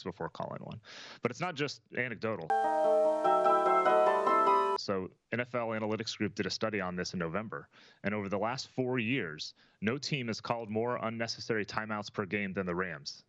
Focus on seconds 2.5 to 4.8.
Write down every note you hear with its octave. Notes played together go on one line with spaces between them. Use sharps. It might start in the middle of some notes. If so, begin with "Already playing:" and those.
Already playing: A3 G5
D#4
A3
D#4
F#3 E5 G5
A3 E4 E5 G5
F#3 C5 E5
A3 E4 D#5 F#5
G3 A5 C6
C4 E4 C6 E6
G3 B5 D#6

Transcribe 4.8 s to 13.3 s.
So NFL Analytics Group did a study on this in November, and over the last four years, no team has called more unnecessary timeouts per game than the Rams.